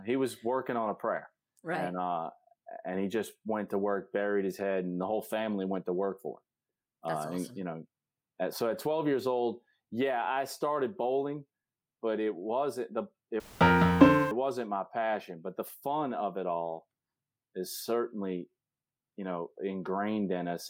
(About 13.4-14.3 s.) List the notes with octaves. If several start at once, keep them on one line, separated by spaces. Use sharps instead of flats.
F2 A#4
F2
D3 C5